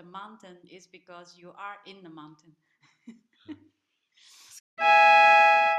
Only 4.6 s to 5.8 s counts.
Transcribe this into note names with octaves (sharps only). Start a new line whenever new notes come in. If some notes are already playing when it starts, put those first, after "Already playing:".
E5 G#5